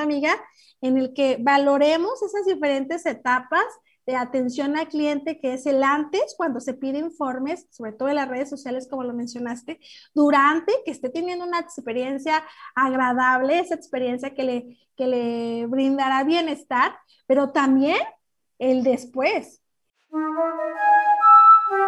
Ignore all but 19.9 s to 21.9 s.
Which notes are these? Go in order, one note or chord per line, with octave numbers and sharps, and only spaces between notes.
D#4
E4
D#5
G#5
E6
G4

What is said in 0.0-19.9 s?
amiga, en el que valoremos esas diferentes etapas de atención al cliente, que es el antes, cuando se pide informes, sobre todo en las redes sociales, como lo mencionaste, durante, que esté teniendo una experiencia agradable, esa experiencia que le, que le brindará bienestar, pero también el después,